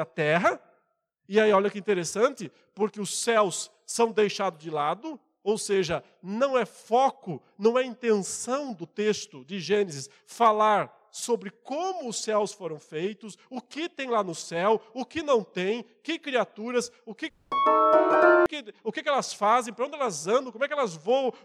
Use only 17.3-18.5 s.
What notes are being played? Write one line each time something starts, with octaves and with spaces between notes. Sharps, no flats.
C#6
D#4 A4
D#4 E4 F#4 D5
B4 D5 G5 A#5
F4 D5 A5